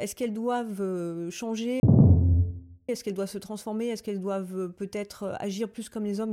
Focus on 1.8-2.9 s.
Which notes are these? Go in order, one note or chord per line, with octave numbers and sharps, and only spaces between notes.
F#2
C3
A2
C3
F2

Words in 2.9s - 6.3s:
Est-ce qu'elles doivent se transformer? Est-ce qu'elles doivent euh, peut-être euh, agir plus comme les hommes?